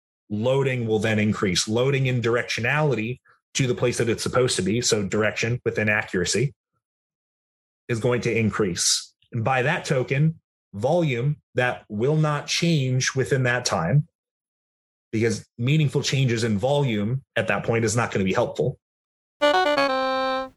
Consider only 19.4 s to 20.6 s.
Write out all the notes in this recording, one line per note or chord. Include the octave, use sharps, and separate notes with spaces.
D4
F#4
D4
C#4
C4